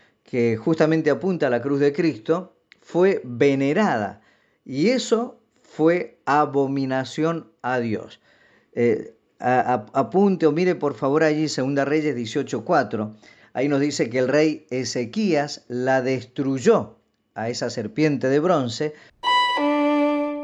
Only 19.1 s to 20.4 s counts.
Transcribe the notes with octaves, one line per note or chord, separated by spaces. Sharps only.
B5
D4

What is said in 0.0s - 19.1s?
que justamente apunta a la cruz de Cristo, fue venerada. Y eso fue abominación a Dios. Eh, apunte o mire por favor allí Segunda Reyes 18.4. Ahí nos dice que el rey Ezequías la destruyó a esa serpiente de bronce